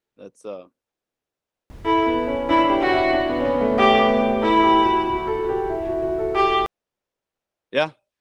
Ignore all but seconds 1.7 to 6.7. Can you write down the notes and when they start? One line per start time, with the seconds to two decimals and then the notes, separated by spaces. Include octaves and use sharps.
1.85 E4 A4
2.06 B3
2.27 C#4
2.49 D4 E4
2.70 G4
2.81 F#4
2.92 E4
3.13 D4
3.29 B3
3.40 C#4
3.45 B3
3.61 A3
3.78 A3 G4
3.99 B3
4.20 G4
4.42 E4 A4
4.64 G4
4.84 F#4
5.06 F#4
5.27 A4
5.44 F#4
5.49 G4
5.70 E4
5.87 F#4
6.02 F#4
6.18 A4
6.34 G4 A4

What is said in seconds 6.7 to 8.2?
yeah,